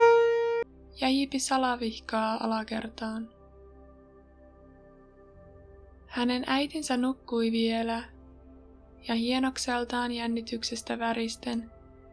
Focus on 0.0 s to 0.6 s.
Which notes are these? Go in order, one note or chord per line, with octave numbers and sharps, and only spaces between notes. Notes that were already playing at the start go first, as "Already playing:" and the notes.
Already playing: A#4